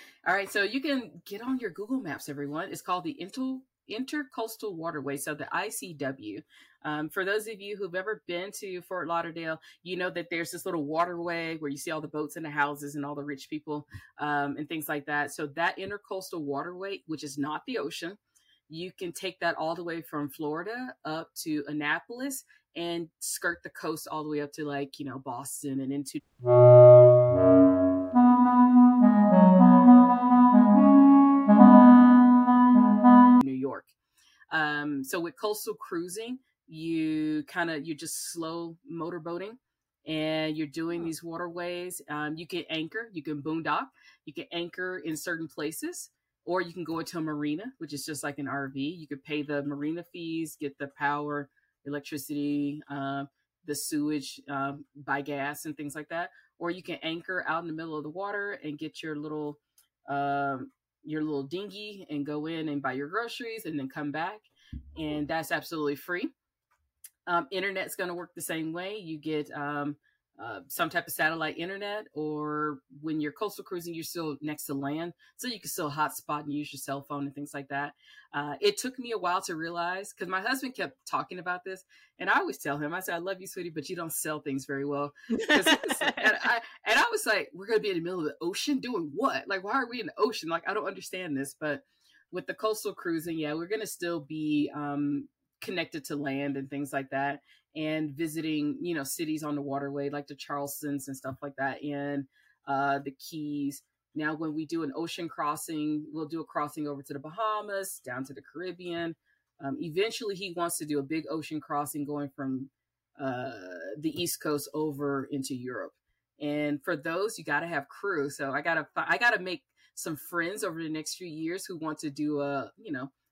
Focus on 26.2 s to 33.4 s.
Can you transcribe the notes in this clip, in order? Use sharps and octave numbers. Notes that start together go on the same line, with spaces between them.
B2
F#2
B3
B3
B3
G#3
F#3
B3
B3
B3
B3
G#3
C#4
G#3
B3
B3
G#3
B3